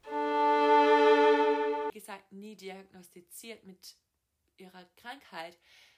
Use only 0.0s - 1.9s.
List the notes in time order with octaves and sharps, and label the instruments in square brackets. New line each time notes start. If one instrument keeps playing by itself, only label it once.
[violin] D4 A4